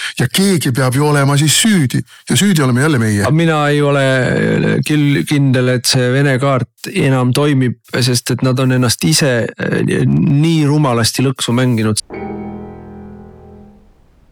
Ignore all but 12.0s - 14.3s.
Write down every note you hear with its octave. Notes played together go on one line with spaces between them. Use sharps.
E1 E3 G#3 A3 G4 C#7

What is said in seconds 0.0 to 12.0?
ja keegi peab ju olema siis süüdi ja süüdi oleme jälle meie. mina ei ole küll kindel, et see Vene kaart enam toimib, sest et nad on ennast ise eh, nii rumalasti lõksu mänginud